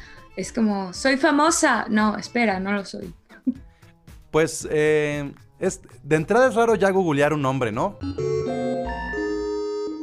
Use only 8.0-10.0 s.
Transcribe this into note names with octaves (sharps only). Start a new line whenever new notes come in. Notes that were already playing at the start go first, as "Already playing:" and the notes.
F2 C#4
C#3 F#4 A4
B3 C5 F5
A#1 A#5 A6
D#4 G#4